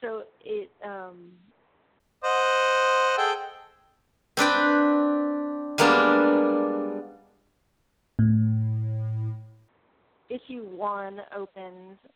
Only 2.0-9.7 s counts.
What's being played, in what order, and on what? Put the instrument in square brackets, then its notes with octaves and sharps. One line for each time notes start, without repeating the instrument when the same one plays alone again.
[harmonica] C5 D#5 F#5
G#4 A4 G5
[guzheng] C4 D4 B4 G5
G3 G#3 A#3 B3 D4
[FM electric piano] A2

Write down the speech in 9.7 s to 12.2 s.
issue one opens